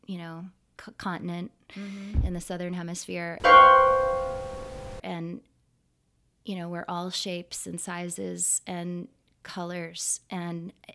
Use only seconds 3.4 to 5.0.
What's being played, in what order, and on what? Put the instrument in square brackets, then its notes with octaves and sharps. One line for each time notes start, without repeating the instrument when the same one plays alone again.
[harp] B4 C5 F5 G5 C#6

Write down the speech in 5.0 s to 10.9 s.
and you know, we're all shapes and sizes and colors, and